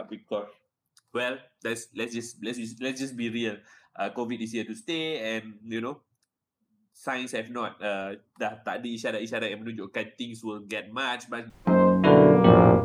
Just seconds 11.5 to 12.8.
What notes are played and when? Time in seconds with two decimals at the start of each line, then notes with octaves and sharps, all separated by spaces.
11.67 F#2 A#3 D#4 C5
12.04 B2 D3 G3 A#3 E4 F#4 B4
12.44 A#1 F2 A2 G4